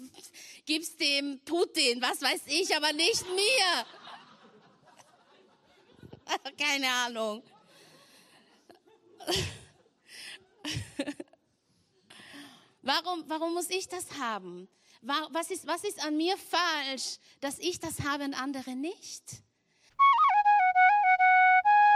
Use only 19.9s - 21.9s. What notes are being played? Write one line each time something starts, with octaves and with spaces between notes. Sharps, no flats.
C#6
A#5
D#6
C#6
F#5
G#5
G#5
F#5
F#5
G#5
F#5
F#5
G#5